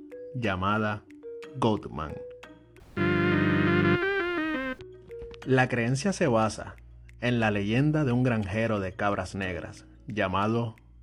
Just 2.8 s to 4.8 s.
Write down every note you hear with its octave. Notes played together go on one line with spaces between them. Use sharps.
G2 D3 F3 F4
D#4
F4
F4
G4
F4
D#4
C4